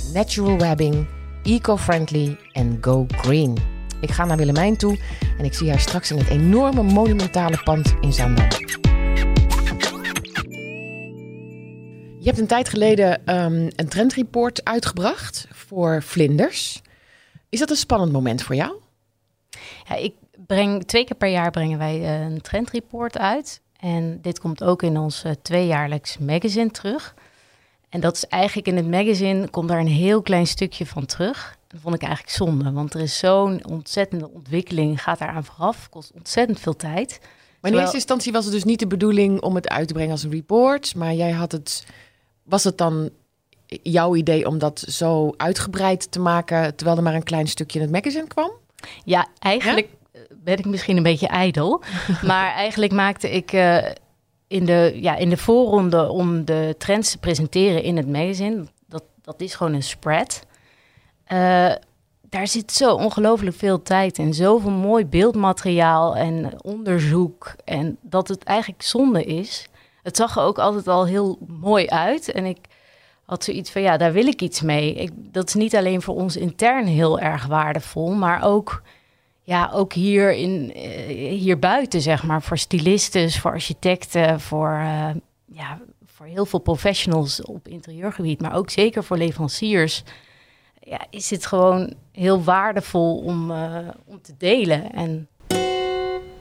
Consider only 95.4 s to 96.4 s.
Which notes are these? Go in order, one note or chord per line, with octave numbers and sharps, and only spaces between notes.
F#4 C5